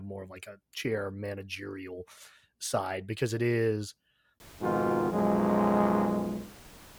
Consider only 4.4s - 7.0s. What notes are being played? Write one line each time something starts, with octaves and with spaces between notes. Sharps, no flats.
F2 G#2 B2 D#3 F4 F#4
B1 F#2 F3 G#3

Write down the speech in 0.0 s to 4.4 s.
more of like a chair managerial side? Because it is.